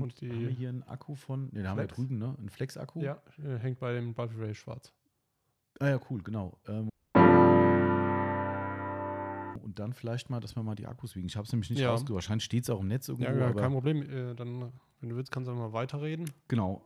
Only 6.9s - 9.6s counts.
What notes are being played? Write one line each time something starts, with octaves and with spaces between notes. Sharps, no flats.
G2 C3 F3 G3 A3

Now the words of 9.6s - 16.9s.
und dann vielleicht mal, dass wir mal die Akkus wiegen. Ich habe es nämlich nicht Ja. rausgesucht. Wahrscheinlich steht es auch im Netz irgendwo. Ja, ja, kein Problem. Äh, dann, wenn du willst, kannst du mal weiterreden. Genau.